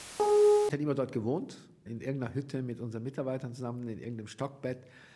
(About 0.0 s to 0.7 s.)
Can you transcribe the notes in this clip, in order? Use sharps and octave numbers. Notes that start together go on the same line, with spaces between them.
G#4